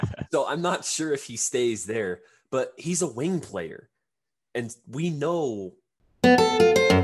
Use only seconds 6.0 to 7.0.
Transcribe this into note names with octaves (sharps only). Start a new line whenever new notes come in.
B3
A4
F4
C5
F#2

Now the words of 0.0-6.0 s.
so I'm not sure if he stays there, but he's a wing player. And we know